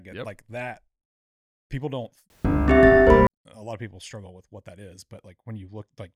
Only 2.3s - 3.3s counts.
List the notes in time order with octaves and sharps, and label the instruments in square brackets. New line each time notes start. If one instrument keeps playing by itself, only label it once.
[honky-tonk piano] G1 [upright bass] C#2
[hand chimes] C4 G4 E5
[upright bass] D3 D#4 [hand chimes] A6
[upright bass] B1 F#2 [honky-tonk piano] G3 A#3 A#4 [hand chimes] C5 B5